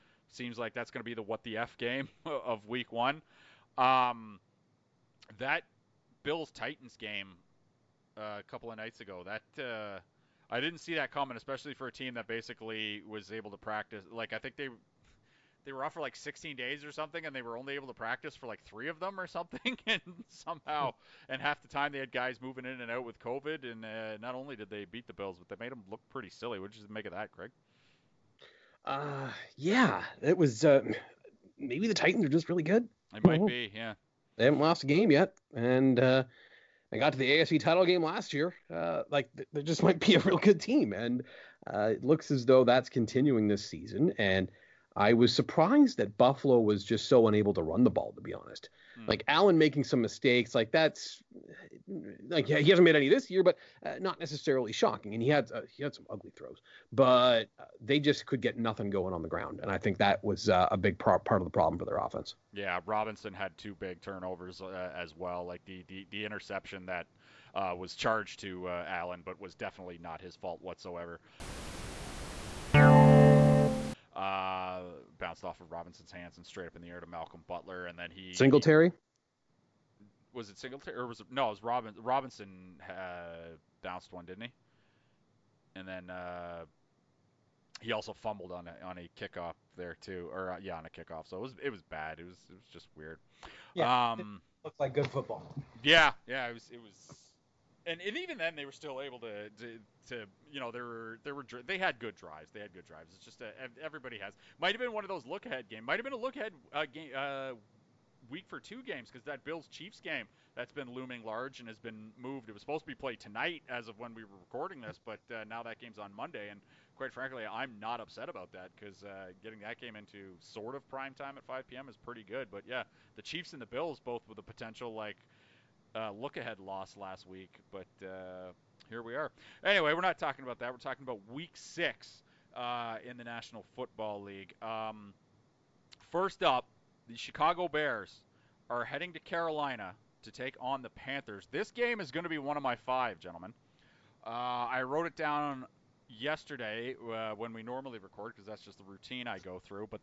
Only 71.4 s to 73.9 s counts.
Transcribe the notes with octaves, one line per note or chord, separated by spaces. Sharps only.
D2 D3 C4